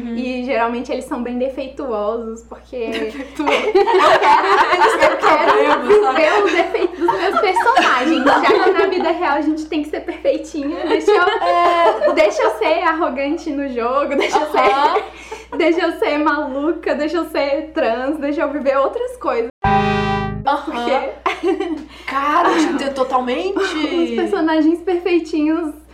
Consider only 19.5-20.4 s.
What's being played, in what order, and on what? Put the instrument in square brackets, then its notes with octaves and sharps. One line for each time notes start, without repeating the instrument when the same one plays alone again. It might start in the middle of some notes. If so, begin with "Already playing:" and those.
[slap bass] G#1 C3 [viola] G#3 [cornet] G4 [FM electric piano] G5 B5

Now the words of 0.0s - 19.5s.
E geralmente eles são bem defeituosos, porque Tu... eu quero ver os defeitos dos meus personagens. Já que na vida real a gente tem que ser perfeitinha, deixa eu, deixa eu ser arrogante no jogo, deixa eu ser. Deixa eu ser maluca, deixa eu ser trans, deixa eu viver outras coisas.